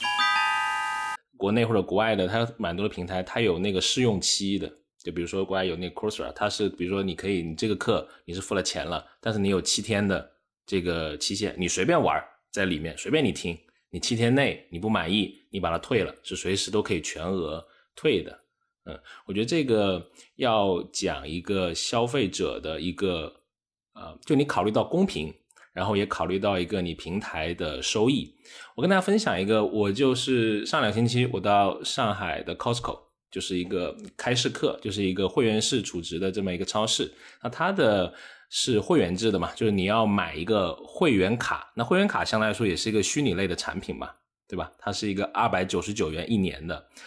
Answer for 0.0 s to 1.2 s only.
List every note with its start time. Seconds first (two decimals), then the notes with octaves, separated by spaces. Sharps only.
0.01 G#5 B5 G#6 D7 F7 G7
0.19 D#6 G6 B6 D7
0.36 A5 A6 F7